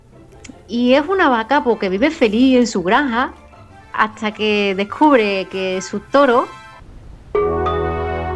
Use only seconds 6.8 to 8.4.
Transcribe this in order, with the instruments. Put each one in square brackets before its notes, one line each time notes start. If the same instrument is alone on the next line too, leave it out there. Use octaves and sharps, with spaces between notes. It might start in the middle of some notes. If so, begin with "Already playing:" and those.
[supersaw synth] E2 F#4 [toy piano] G#4
[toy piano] D#6